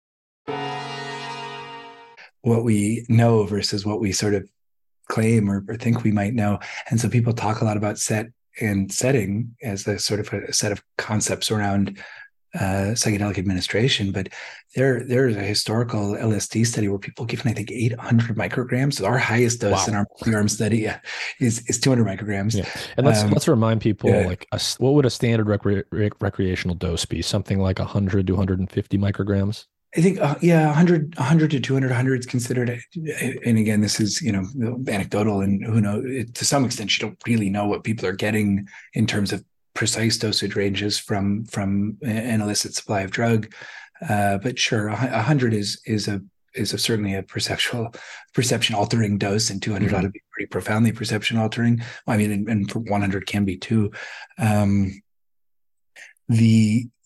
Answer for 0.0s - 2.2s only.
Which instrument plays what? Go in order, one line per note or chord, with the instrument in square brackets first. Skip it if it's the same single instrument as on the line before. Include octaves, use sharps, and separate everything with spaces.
[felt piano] C#3 C5 [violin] A#3 [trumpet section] G#4 B4 [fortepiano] A4 F#5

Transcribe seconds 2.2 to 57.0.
what we know versus what we sort of claim or, or, think we might know. And so people talk a lot about set and setting as a sort of a set of concepts around uh, psychedelic administration. But there, there is a historical LSD study where people given, I think, 800 micrograms. So our highest dose wow. in our arm study yeah, is is 200 micrograms. Yeah. And let's um, let's remind people yeah. like a, what would a standard recre- recreational dose be? Something like 100 to 150 micrograms. I think, uh, yeah, 100, 100 to 200, 100 is considered. And again, this is, you know, anecdotal and who knows, to some extent, you don't really know what people are getting in terms of precise dosage ranges from, from an illicit supply of drug. Uh, but sure, 100 is, is a, is a, certainly a perceptual, perception altering dose, and 200 mm-hmm. ought to be pretty profoundly perception altering. Well, I mean, and, and 100 can be too. Um, the